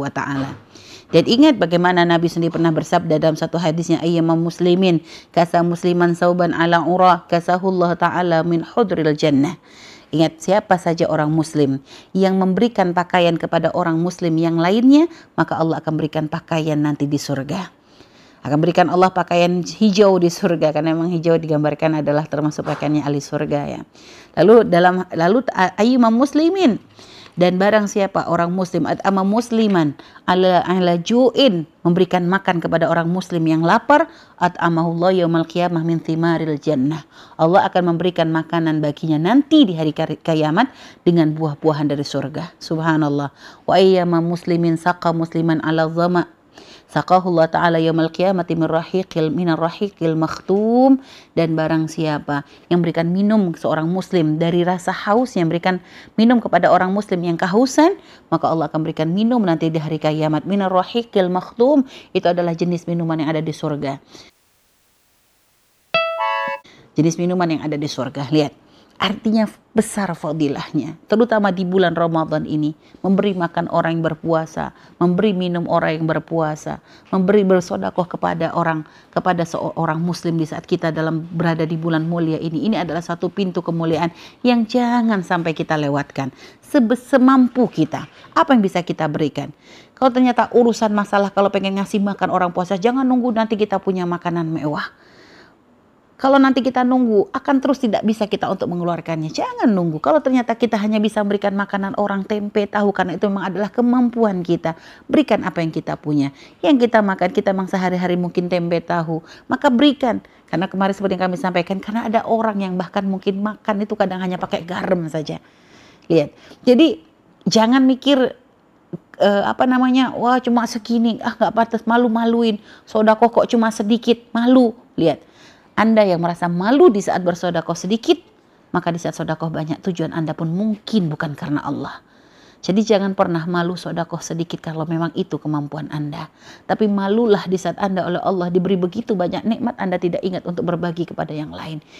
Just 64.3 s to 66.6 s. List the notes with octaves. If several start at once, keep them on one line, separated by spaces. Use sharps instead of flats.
E5
C#5 A5 B5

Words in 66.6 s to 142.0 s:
Jenis minuman yang ada di surga. Lihat Artinya besar fadilahnya, terutama di bulan Ramadan ini. Memberi makan orang yang berpuasa, memberi minum orang yang berpuasa, memberi bersodakoh kepada orang, kepada seorang muslim di saat kita dalam berada di bulan mulia ini. Ini adalah satu pintu kemuliaan yang jangan sampai kita lewatkan. Semampu kita, apa yang bisa kita berikan. Kalau ternyata urusan masalah kalau pengen ngasih makan orang puasa, jangan nunggu nanti kita punya makanan mewah kalau nanti kita nunggu, akan terus tidak bisa kita untuk mengeluarkannya. Jangan nunggu. Kalau ternyata kita hanya bisa memberikan makanan orang tempe, tahu, karena itu memang adalah kemampuan kita. Berikan apa yang kita punya. Yang kita makan, kita memang sehari-hari mungkin tempe, tahu. Maka berikan. Karena kemarin seperti yang kami sampaikan, karena ada orang yang bahkan mungkin makan itu kadang hanya pakai garam saja. Lihat. Jadi jangan mikir uh, apa namanya wah cuma segini ah nggak pantas malu-maluin sodako kok cuma sedikit malu lihat anda yang merasa malu di saat bersodakoh sedikit, maka di saat sodakoh banyak tujuan Anda pun mungkin bukan karena Allah. Jadi jangan pernah malu sodakoh sedikit kalau memang itu kemampuan Anda. Tapi malulah di saat Anda oleh Allah diberi begitu banyak nikmat Anda tidak ingat untuk berbagi kepada yang lain.